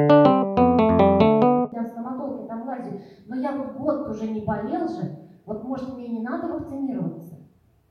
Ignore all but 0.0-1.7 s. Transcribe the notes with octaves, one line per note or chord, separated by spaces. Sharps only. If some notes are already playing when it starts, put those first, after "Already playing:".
Already playing: D3
D4
G3 C4
F2 B3
A3
F2
G3
D3 A3
B3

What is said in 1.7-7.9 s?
я стоматолог, там лазю, но я вот год уже не болел же, вот может мне не надо вакцинироваться?